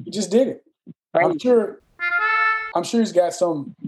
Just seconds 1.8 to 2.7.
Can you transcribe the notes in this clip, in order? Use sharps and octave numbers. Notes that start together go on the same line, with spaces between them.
F4
F5
A4